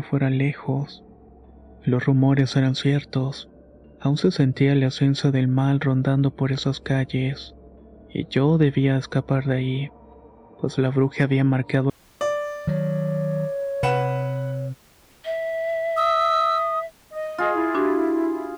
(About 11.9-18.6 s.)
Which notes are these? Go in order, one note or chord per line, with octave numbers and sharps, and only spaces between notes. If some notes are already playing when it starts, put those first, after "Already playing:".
D5
D#3 F#3 C#5
C3 B4 F#5 E7
E5
D#6 E6
D#5
F4 G#4
E4
D4 F#4 G4